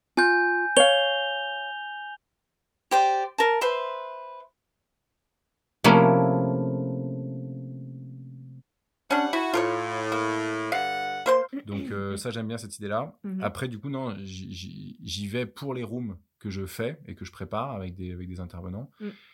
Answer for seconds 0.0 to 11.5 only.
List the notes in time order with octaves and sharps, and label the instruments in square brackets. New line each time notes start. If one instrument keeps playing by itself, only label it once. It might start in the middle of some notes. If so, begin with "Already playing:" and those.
[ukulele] F4 [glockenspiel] G#5 G6
[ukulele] C#5 F5 [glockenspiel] F7 G7
[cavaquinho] G4 C5 D5
A#4 A5
B4 C5 E5 C6
[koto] C3 F3 A3 A#3 C#4 E4
[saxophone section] G3 F#5 [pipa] C#4 D4
[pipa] E4 [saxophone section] F#4
[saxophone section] A2 [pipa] F4 A#4 C#5
[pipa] A#3
[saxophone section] G2 D3 F#5 [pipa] F5
[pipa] A#3 C5 C6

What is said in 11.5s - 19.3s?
donc euh, ça j'aime bien cette idée là Mhm. après du coup non j'y vais pour les rooms que je fais et que je prépare avec des avec des intervenants Mm.